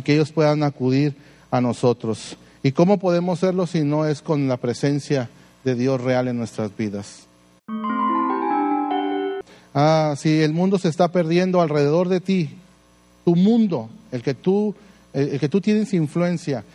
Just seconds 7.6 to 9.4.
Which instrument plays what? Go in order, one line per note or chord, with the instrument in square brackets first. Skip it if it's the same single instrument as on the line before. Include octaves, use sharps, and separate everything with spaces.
[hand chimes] A3 C#6
C6
C4
B5
E4
A5
G4 G5
G#5
D4 G5
D4
G4 F#5
G4